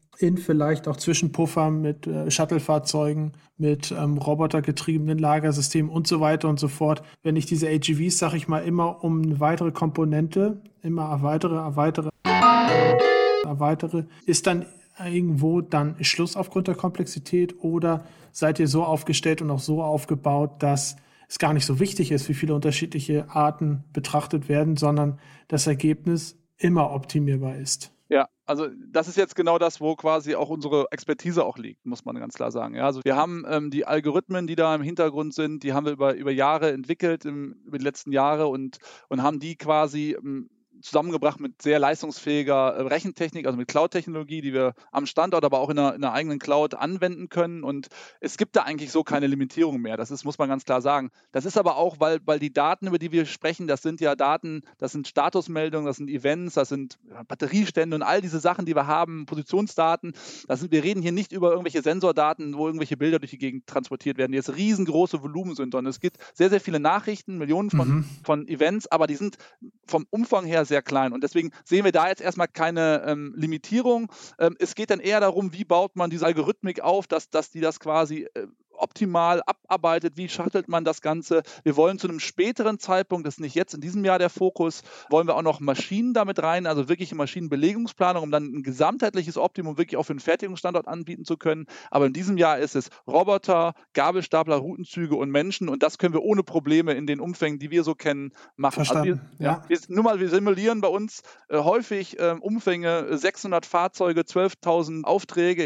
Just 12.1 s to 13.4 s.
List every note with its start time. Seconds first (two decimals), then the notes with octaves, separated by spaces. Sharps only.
12.26 F#2 F#4 A4 C5 C#6
12.42 A3 B3 F5 A#5 D#6
12.68 B2 D#3 G#4 A#4 B4 E5 F#5 C#6
13.00 F4 G#4 D5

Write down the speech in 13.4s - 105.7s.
erweitere, ist dann irgendwo dann Schluss aufgrund der Komplexität oder seid ihr so aufgestellt und auch so aufgebaut, dass es gar nicht so wichtig ist, wie viele unterschiedliche Arten betrachtet werden, sondern das Ergebnis immer optimierbar ist. Ja, also das ist jetzt genau das, wo quasi auch unsere Expertise auch liegt, muss man ganz klar sagen. Ja, also wir haben ähm, die Algorithmen, die da im Hintergrund sind, die haben wir über, über Jahre entwickelt, im, über die letzten Jahre und, und haben die quasi ähm, zusammengebracht mit sehr leistungsfähiger äh, Rechentechnik, also mit Cloud-Technologie, die wir am Standort, aber auch in einer, in einer, eigenen Cloud anwenden können. Und es gibt da eigentlich so keine Limitierung mehr. Das ist, muss man ganz klar sagen. Das ist aber auch, weil, weil die Daten, über die wir sprechen, das sind ja Daten, das sind Statusmeldungen, das sind Events, das sind Batteriestände und all diese Sachen, die wir haben, Positionsdaten. Das sind, wir reden hier nicht über irgendwelche Sensordaten, wo irgendwelche Bilder durch die Gegend transportiert werden, die jetzt riesengroße Volumen sind. Und es gibt sehr, sehr viele Nachrichten, Millionen von, mhm. von Events, aber die sind vom Umfang her sehr sehr klein. Und deswegen sehen wir da jetzt erstmal keine ähm, Limitierung. Ähm, es geht dann eher darum, wie baut man diese Algorithmik auf, dass, dass die das quasi äh, optimal abarbeitet, wie schattelt man das Ganze. Wir wollen zu einem späteren Zeitpunkt, das ist nicht jetzt in diesem Jahr der Fokus, wollen wir auch noch Maschinen damit rein, also wirkliche Maschinenbelegungsplanung, um dann ein gesamtheitliches Optimum wirklich auch für einen Fertigungsstandort anbieten zu können. Aber in diesem Jahr ist es Roboter, Gabelstapler, Routenzüge und Menschen und das können wir ohne Probleme in den Umfängen, die wir so kennen, machen. Verstanden. Also wir, ja. wir, nur mal, wir simulieren bei uns äh, häufig äh, Umfänge 600 Fahrzeuge, 12.000 Aufträge,